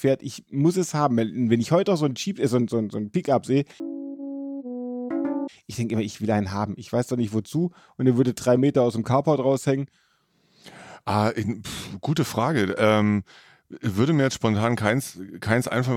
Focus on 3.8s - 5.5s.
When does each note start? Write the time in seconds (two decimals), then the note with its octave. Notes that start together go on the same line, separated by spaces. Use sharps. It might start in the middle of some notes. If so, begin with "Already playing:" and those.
Already playing: C#4 E4
4.17 C#4
4.63 B3
5.10 C#4 E4
5.25 D4